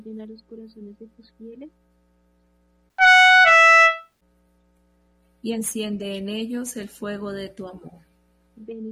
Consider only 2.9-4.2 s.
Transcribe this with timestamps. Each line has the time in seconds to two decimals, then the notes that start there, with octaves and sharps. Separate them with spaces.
3.01 F#5
3.46 E5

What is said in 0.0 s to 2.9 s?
llena los corazones de tus fieles